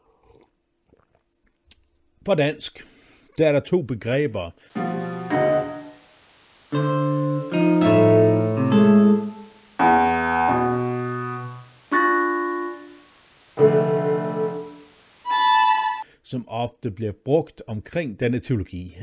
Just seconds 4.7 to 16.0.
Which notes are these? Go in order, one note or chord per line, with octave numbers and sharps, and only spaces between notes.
B2 F3 G3
E1 D3 D#5 F#5
D3 C5
F3 D#4
A2 E5
C3
G#3 A4
E2
B2
D4 F4 C#6 F#6 A6 A#6
F1 D3 A3
A5 B5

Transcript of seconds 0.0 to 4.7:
På dansk, der er der to begreber,